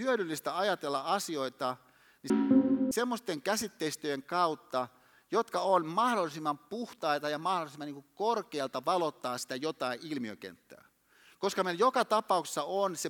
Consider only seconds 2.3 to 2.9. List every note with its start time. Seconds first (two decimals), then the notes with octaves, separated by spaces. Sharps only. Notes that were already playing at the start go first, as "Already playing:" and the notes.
Already playing: A3 C#4 F#4
2.51 C4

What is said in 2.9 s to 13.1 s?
semmoisten käsitteistöjen kautta, jotka on mahdollisimman puhtaita ja mahdollisimman niin korkealta valottaa sitä jotain ilmiökenttää. Koska meillä joka tapauksessa on se